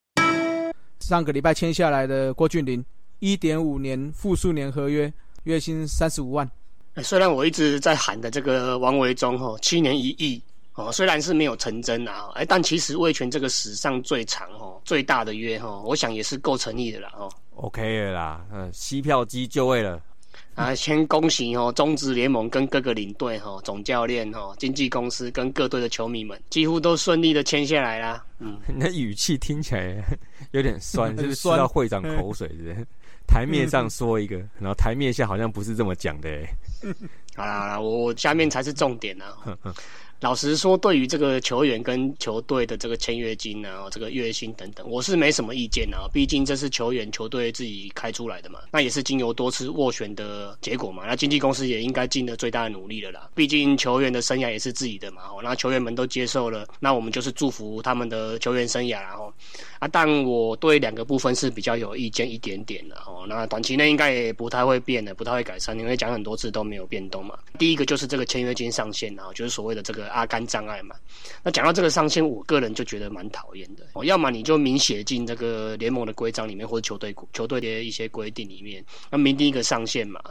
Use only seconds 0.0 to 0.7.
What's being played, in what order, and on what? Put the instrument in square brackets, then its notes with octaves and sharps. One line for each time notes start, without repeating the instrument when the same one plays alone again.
[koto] E4